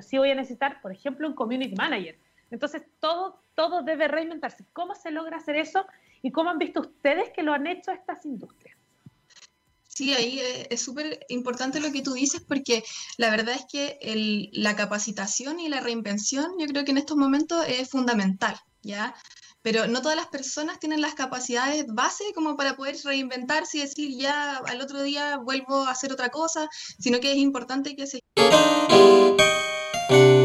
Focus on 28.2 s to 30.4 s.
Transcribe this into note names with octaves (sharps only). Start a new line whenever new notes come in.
A#3 C#4 G#4 A4
D4 D#4 C5 D#5 F5 A#5
G3 G#3 B3 E4 F4
D#5 G5 C#6
F5
C3 D4 F#5